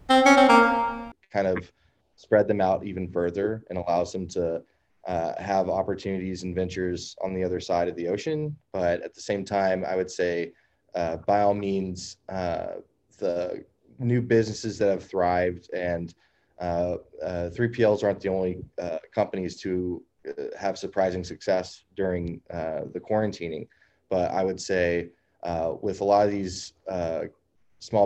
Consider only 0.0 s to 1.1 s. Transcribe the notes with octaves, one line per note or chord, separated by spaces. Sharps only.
C4
C#4
C4
A#3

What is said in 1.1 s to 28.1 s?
kind of spread them out even further and allows them to uh, have opportunities and ventures on the other side of the ocean. But at the same time, I would say, by all means, the new businesses that have thrived and uh, uh, 3PLs aren't the only uh, companies to uh, have surprising success during uh, the quarantining. But I would say uh, with a lot of these small